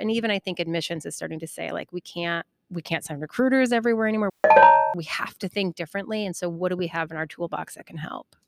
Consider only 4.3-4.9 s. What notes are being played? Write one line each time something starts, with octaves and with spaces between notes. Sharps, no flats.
D#5
A5
C#5
A#5